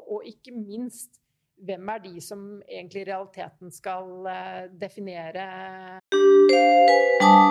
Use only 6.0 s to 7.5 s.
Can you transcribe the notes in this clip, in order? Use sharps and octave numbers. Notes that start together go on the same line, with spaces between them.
D4 G4
C5 F5
B4 G#5
G3 D4 G#5 A5 D6 D#6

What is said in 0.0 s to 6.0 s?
Og ikke minst hvem er de som egentlig i realiteten skal eh, definere